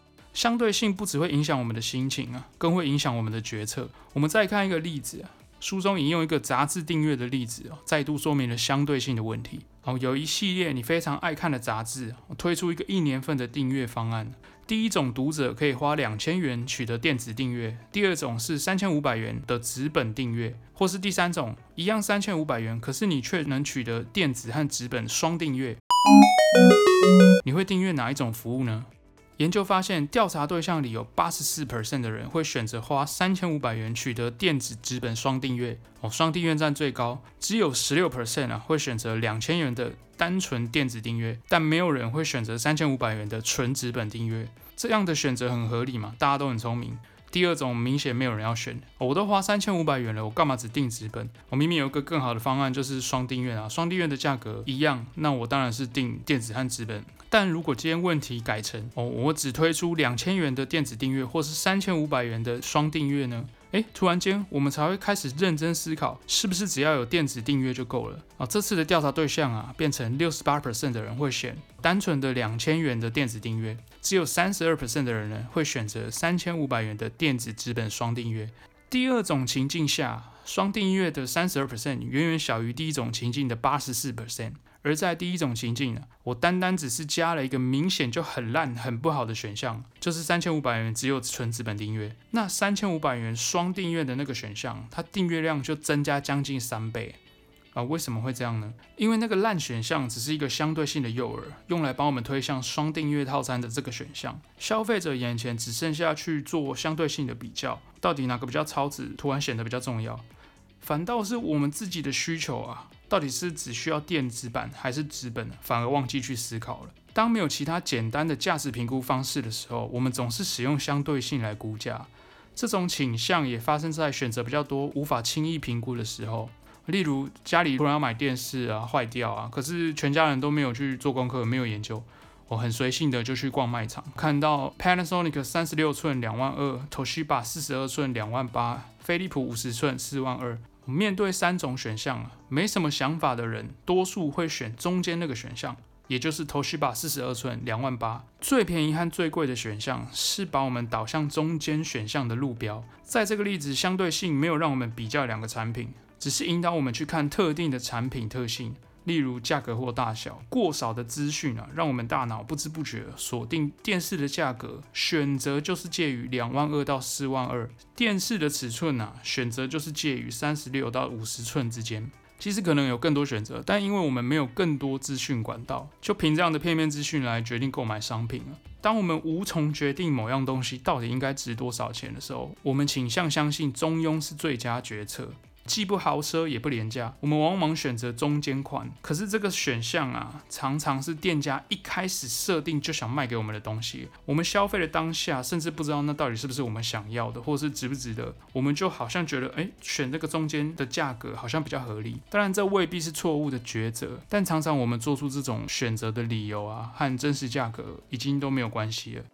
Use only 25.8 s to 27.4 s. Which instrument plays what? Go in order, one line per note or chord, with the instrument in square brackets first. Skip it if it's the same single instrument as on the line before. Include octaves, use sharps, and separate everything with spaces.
[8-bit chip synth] B5
[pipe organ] G#3 C#4 [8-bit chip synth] G#5
[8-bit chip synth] F#5
D#5
[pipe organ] F#3 B3 [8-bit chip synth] B4
[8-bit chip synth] G#4
F#4
[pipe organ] F#3 [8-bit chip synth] G#4
[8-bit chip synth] B4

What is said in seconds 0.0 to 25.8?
相对性不只会影响我们的心情啊，更会影响我们的决策。我们再看一个例子啊，书中引用一个杂志订阅的例子哦，再度说明了相对性的问题。哦，有一系列你非常爱看的杂志，推出一个一年份的订阅方案。第一种读者可以花两千元取得电子订阅，第二种是三千五百元的纸本订阅，或是第三种一样三千五百元，可是你却能取得电子和纸本双订阅。